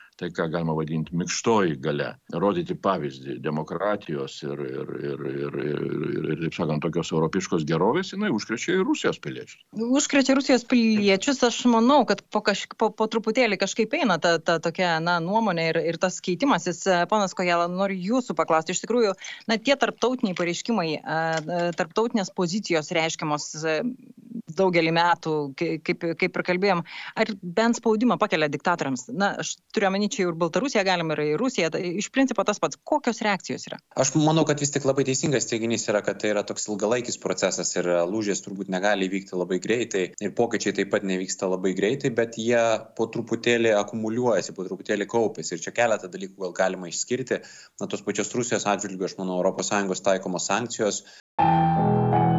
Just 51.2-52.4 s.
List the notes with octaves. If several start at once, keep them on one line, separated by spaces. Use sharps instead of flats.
E2 G5 A5
B2 G#3
E2 F#5 G#5